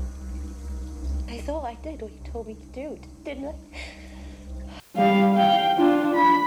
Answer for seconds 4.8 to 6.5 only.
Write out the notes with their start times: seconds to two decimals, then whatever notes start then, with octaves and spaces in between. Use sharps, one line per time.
4.96 G3 F5
5.34 F5 G5
5.77 D4 F4
6.15 B5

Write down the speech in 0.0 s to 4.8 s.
I thought I did what you told me to do, didn't I?